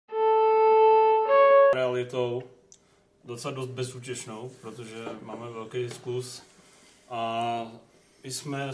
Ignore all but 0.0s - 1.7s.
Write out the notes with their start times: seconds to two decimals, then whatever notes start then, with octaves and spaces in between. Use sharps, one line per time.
0.12 A4
1.27 C#5